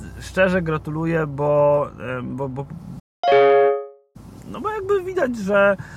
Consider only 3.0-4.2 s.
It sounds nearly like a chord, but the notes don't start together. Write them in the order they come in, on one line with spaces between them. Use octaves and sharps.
F5 C#5 G#4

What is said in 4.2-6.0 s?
no bo jakby widać, że